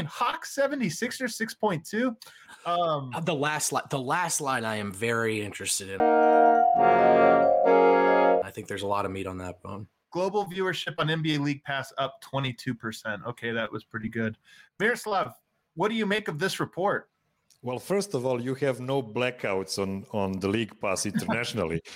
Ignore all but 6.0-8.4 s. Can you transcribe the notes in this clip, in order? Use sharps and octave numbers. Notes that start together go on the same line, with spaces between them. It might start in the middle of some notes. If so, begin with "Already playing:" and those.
Already playing: A#3 D#4 A#4 F#5
F#5
F#5
F5
F5
F#5
F#2 C#3 F3 A#3 F5
F5
D#5
C#5
C5
F#3 A#3 C#4 G#4 A#4
C5
F5
D#5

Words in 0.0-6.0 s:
Hawks 76ers 6.2. Um, Uh, The last line, the last line, I am very interested in.